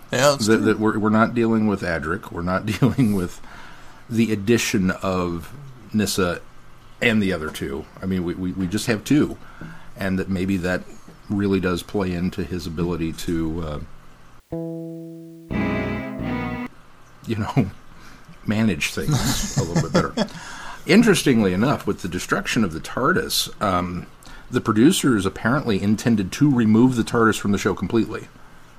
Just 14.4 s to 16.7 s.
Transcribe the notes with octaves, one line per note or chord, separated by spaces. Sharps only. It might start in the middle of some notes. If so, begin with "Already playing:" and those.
E3
B1 F#2 C3 G#3 E4
A#1 D#3 B3